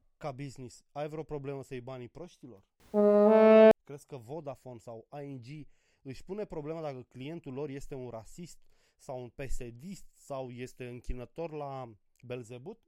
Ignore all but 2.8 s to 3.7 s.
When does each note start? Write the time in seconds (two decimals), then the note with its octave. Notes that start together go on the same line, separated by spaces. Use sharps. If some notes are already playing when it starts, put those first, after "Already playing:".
2.94 G#3
3.28 A3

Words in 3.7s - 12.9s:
Crezi că Vodafone sau ING își pune problema dacă clientul lor este un rasist sau un pesedist sau este închinător la Belzebut?